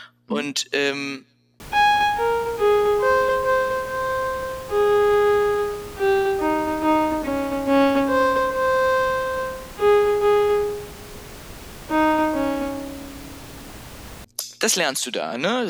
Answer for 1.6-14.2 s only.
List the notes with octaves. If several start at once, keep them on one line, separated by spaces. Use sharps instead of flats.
G#5
A#4
G#4
C5
C5
C5
G#4
G4
D#4
D#4
C#4
C#4
C5
C5
G#4
G#4
D#4
C#4